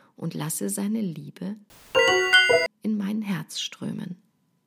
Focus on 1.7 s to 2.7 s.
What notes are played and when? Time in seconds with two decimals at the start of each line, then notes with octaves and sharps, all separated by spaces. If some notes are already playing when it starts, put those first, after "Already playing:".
1.95 A#4 C5 F6 B6 F7
2.08 F#4 F#7
2.33 F#6 C7 G7
2.49 B4 E5